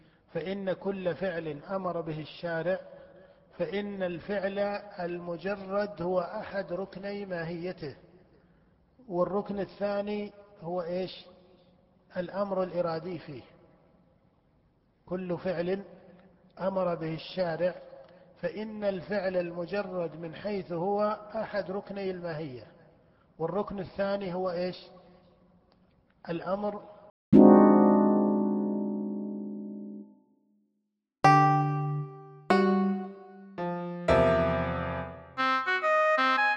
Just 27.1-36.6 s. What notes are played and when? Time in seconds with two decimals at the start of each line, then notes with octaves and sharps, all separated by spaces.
27.33 G#3 C4 D4 D#4 F4 F#4
31.24 D3 G4
32.50 G3 F#4
33.58 F3
34.08 E2 C3 F3 A#4 E5
35.38 C4
35.66 F#4
35.83 D#5
36.18 C4
36.37 G#5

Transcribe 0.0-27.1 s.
فإن كل فعل أمر به الشارع فإن الفعل المجرد هو أحد ركني ماهيته والركن الثاني هو إيش؟ الأمر الإرادي فيه. كل فعل أمر به الشارع فإن الفعل المجرد من حيث هو أحد ركني الماهية والركن الثاني هو إيش؟ الأمر